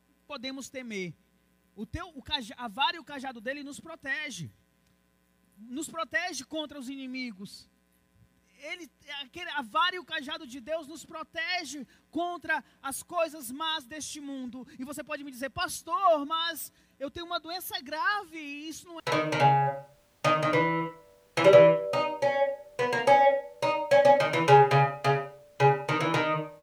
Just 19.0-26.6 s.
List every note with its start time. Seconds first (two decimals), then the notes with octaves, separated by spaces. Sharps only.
19.07 E3
19.12 D#3
19.32 D#3
19.40 C#3
20.24 D#3
20.43 D#3
20.53 E3
21.37 E3
21.44 G3
21.53 E3
21.93 D#4
22.22 C#4
22.79 B3
22.93 A#3
23.07 C#4
23.62 D#4
23.91 C#4
24.05 C#4
24.20 D#3
24.33 E3
24.48 C#3
24.71 C#3
25.04 C#3
25.60 C#3
25.89 D#3
26.01 E3
26.14 D#3